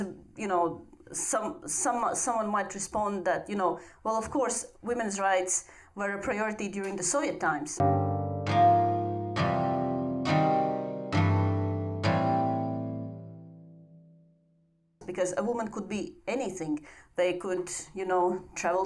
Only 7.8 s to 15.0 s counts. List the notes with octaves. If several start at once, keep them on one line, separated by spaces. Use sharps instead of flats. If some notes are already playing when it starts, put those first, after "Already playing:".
Already playing: G2 D3 G3 A#3 C#4
G#2 F3 A#3
F2 C3 E3 G3
D#3 G3 C4 D#4 F#4
G2 E3 A3
A2 E3 G3 C4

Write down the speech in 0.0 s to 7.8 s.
a, you know, some, some, someone might respond that, you know, well, of course, women's rights were a priority during the Soviet times